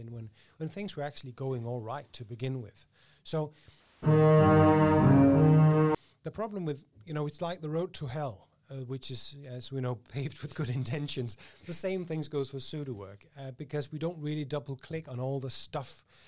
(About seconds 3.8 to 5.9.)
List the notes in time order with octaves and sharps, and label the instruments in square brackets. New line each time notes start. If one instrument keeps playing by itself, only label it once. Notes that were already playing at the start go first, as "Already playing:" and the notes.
[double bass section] D#3
G2
C#3
D#3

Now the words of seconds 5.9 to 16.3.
the problem with, you know, it's like the road to hell uh, which is, as we know, paved with good intentions. The same things goes for pseudo work uh, because we don't really double click on all the stuff